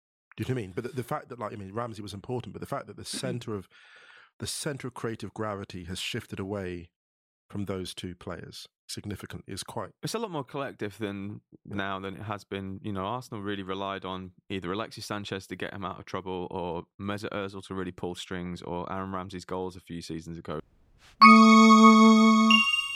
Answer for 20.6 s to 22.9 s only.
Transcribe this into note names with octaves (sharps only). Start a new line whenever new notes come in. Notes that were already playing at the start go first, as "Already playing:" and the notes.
A3 C#6 D#6 C#7
F7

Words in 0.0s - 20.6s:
Do you know what I mean? But the, the fact that, like, I mean, Ramsey was important, but the fact that the mm-hmm. center of the center of creative gravity has shifted away from those two players significantly is quite It's a lot more collective than now than it has been. You know, Arsenal really relied on either Alexis Sanchez to get him out of trouble or Mesut Ozil to really pull strings or Aaron Ramsey's goals a few seasons ago.